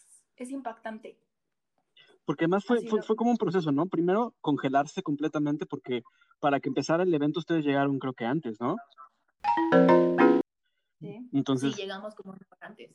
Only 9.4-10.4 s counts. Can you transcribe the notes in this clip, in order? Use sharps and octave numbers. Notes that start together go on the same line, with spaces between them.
G#5 A#5
E4
F3 C4 A#4 C5 D5
F4 C5 D#5 A#5
B3 C#4 E4 F4 G#4 B4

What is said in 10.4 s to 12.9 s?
Sí, Entonces, sí llegamos como antes.